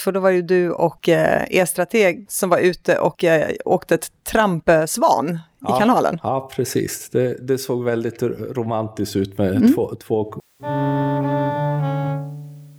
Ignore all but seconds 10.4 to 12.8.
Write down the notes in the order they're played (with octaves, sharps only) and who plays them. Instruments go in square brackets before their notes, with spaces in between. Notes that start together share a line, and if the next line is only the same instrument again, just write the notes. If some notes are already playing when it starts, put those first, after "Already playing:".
[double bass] C#3 [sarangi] D4
[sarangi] D4
[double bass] D3
[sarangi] C#4